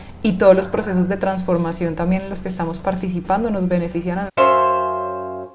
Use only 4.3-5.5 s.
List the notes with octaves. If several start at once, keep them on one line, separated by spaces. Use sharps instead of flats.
F#2 C#4 C5 E5 F5